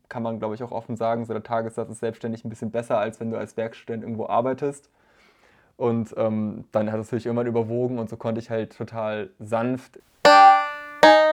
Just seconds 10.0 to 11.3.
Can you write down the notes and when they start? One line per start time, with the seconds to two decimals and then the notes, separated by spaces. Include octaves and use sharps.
10.25 D4 G5
11.03 D#4 G#5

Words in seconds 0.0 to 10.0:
kann man glaube ich auch offen sagen, so der Tagessatz ist selbstständig ein bisschen besser, als wenn du als Werkstudent irgendwo arbeitest. Und ähm, dann hat es natürlich irgendwann überwogen und so konnte ich halt total sanft